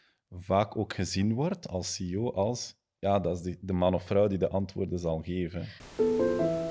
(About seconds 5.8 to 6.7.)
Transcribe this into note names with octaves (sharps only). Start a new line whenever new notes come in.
E2 A4
F3 C5
E3 E5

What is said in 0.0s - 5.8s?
vaak ook gezien wordt als CEO als ja, dat is de, de man of vrouw die de antwoorden zal geven.